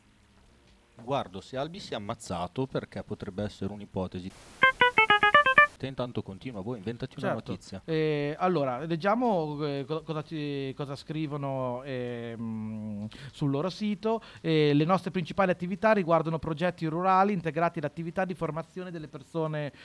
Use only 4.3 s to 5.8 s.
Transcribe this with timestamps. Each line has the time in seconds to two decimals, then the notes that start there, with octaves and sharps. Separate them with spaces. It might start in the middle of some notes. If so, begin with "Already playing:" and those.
4.63 C5
4.81 B4
4.98 A4
5.10 G#4
5.23 G#4
5.34 D5
5.46 C5
5.58 D5